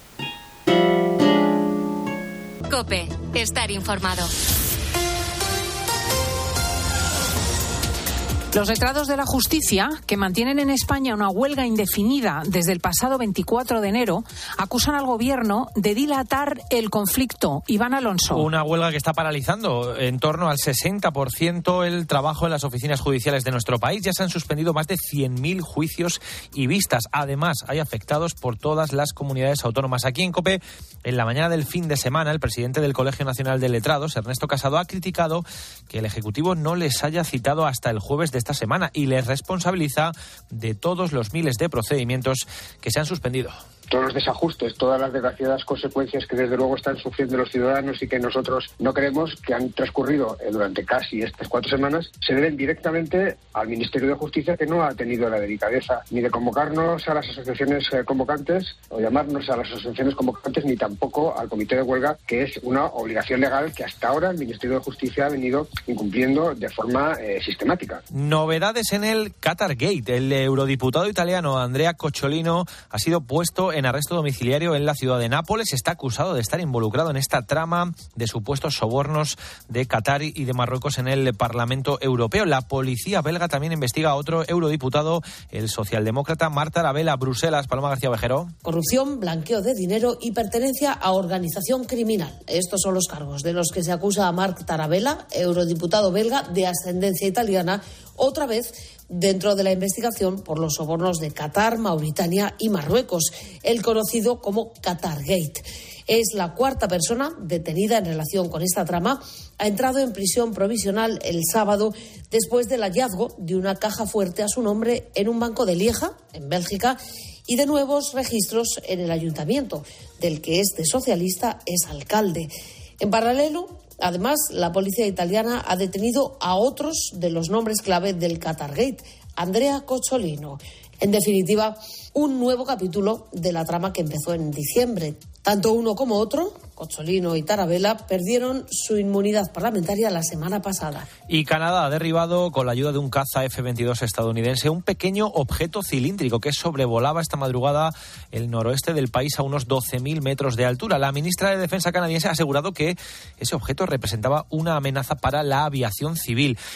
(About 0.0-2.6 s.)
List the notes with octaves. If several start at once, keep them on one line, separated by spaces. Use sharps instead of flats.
G#5 A#5
F3 G3 E5 F#5
G#3 C#4 D4 B4
C#5